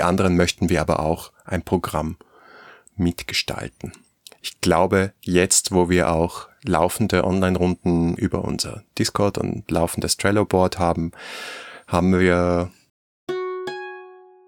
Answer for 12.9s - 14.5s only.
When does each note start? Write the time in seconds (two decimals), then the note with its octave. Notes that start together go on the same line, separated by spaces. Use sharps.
13.29 F#4
13.67 G#5